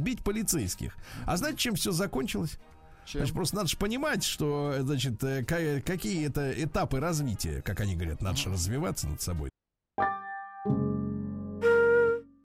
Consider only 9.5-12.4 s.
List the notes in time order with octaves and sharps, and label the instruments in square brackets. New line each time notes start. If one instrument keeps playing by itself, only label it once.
[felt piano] G5 D6 A6
F#1 G#3
[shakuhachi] A#4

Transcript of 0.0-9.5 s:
бить полицейских. А знаете, чем все закончилось? Чем? Значит, просто надо же понимать, что, значит, э, ка- какие это этапы развития, как они говорят, надо же развиваться над собой,